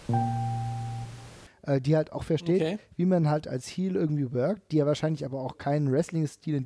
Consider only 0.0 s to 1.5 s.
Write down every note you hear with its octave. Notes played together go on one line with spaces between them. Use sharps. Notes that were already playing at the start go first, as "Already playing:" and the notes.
A#2 G5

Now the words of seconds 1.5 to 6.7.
Äh, die halt auch versteht, Okay. wie man halt als Heel irgendwie workt, die ja wahrscheinlich aber auch keinen Wrestling-Stil in